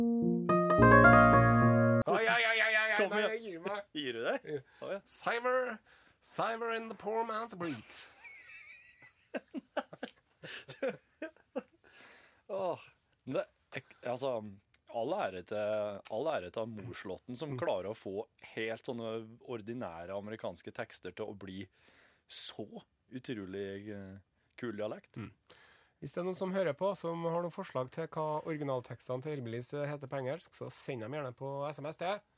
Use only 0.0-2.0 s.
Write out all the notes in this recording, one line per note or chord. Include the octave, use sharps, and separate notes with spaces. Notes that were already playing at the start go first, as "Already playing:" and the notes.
Already playing: A#3
F3
F3 D#5
D#5
A#1 C5
C#5
A#1 F5
D#5
A#2 C#5
A#2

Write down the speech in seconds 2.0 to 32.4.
Å, ja, ja, ja, ja, ja, Kom nei, jeg gir meg. Gir du det? Ja. Cyber, cyber in the poor man's breed. oh, det, altså, all ære til, all ære til Morslåtten som klarer å få helt sånne ordinære amerikanske tekster til å bli så utrolig eh, kul dialekt. Hvis det er noen som hører på, som har noen forslag til hva originaltekstene til Hellbillies heter på engelsk, så send dem gjerne på SMS til